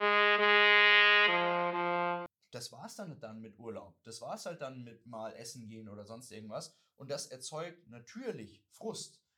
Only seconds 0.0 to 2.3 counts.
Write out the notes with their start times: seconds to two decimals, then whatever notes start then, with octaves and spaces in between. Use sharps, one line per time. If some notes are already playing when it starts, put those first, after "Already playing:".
Already playing: G#3
0.39 G#3
1.28 F3
1.73 F3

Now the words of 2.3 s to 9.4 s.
das war's dann dann mit Urlaub. Das war's halt dann mit mal essen gehen oder sonst irgendwas. Und das erzeugt natürlich Frust.